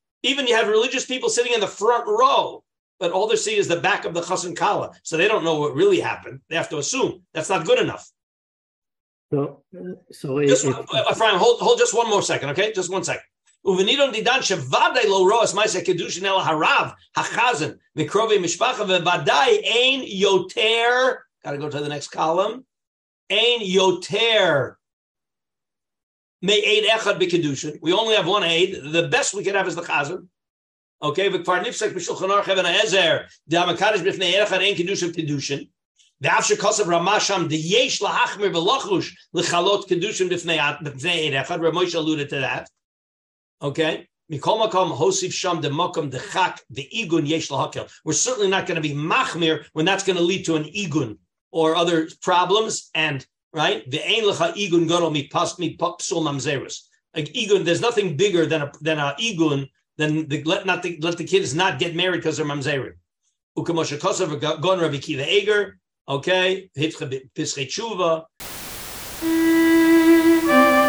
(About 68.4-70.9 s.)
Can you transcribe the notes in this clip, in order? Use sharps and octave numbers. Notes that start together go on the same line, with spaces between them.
E4
C4 D5